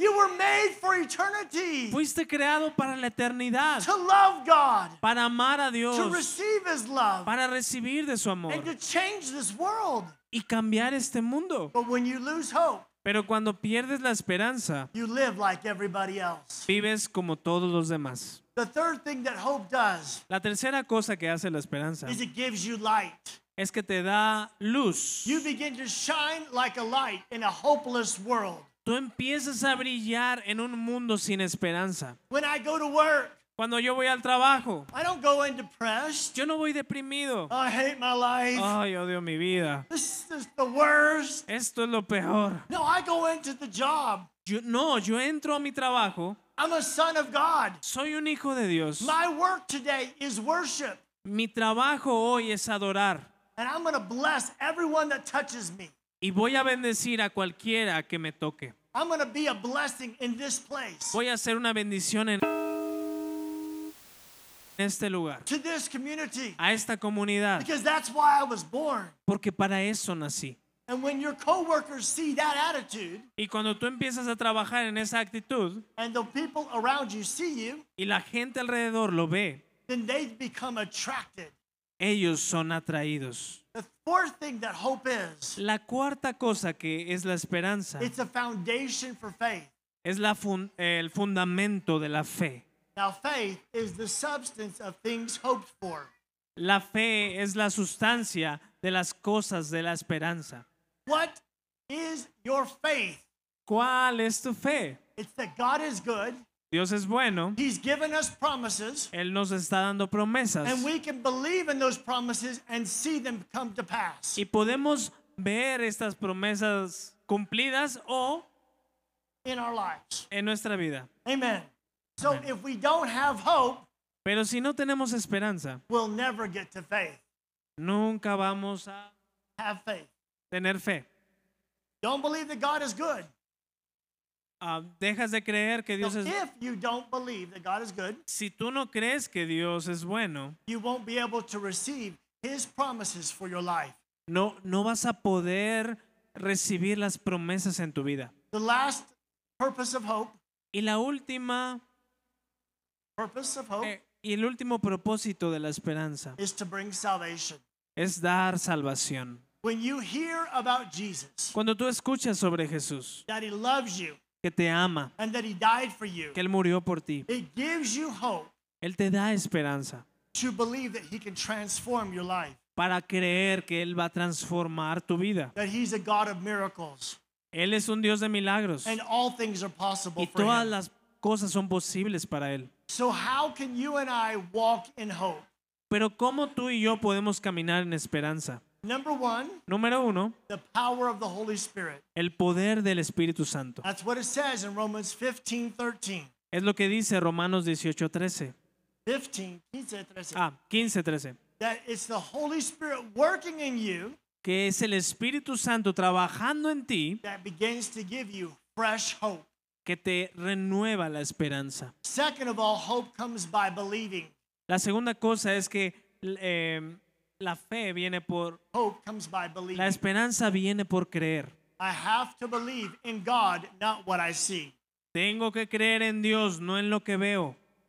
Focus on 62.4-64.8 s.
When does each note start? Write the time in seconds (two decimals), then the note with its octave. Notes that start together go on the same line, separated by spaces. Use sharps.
62.42 D#4 G#4 E5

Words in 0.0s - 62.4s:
You were made for eternity Fuiste creado para la eternidad, to love God, para amar a to Dios, receive His love, para recibir de su amor and to change this world. y cambiar este mundo. But when you lose hope, Pero cuando pierdes la esperanza, you live like everybody else. vives como todos los demás. The third thing that hope does La tercera cosa que hace la esperanza is it gives you light. es que te da luz. You begin to shine like a light in a hopeless world. Tú empiezas a brillar en un mundo sin esperanza. When I go to work, Cuando yo voy al trabajo, I don't go in depressed. yo no voy deprimido. I hate my life. Ay, odio mi vida. This is the worst. Esto es lo peor. No, I go into the job. Yo, no, yo entro a mi trabajo, I'm a son of God. soy un hijo de Dios. My work today is worship. Mi trabajo hoy es adorar And I'm going to bless everyone that touches me. y voy a bendecir a cualquiera que me toque. I'm going to be a blessing in this place, Voy a hacer una bendición en